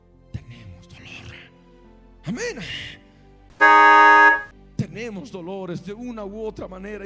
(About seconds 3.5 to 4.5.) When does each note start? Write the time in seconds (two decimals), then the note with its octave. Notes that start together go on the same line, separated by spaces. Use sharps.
3.61 D#4 G#4 C#5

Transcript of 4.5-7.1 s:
tenemos dolores de una u otra manera.